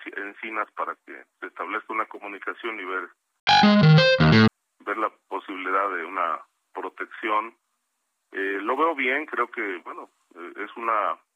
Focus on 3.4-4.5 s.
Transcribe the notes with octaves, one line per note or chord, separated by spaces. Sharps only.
G5 G#5
G#3
D#3
C5
D#2
A2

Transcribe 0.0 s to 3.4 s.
Encinas para que se establezca una comunicación y ver